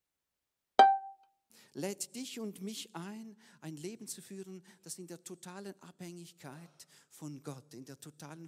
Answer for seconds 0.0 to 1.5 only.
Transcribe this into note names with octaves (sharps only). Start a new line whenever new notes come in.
G5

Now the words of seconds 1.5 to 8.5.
lädt dich und mich ein, ein Leben zu führen, das in der totalen Abhängigkeit von Gott, in der totalen